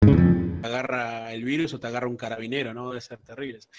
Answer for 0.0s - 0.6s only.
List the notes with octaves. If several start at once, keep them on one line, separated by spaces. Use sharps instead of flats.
G#2
C#3
E2
F2